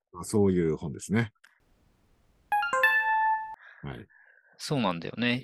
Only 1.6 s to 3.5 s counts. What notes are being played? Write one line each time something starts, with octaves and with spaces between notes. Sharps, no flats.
G#5
F6
C5
A5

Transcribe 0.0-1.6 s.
まあ、そういう本ですね。